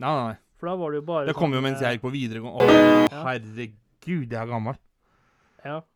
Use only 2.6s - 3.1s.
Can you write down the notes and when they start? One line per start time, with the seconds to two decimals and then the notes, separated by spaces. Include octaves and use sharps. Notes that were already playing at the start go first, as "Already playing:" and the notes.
Already playing: B2 G#3 B3
2.68 D#4